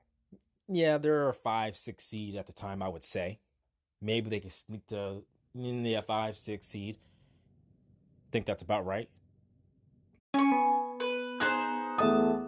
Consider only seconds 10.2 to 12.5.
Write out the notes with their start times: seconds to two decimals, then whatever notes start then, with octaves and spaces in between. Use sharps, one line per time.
10.34 C#4 G#5 C#6
10.52 B3
11.00 B4
11.40 D#4 G#4 C5 F#6
11.98 E2 A3 A5 D#6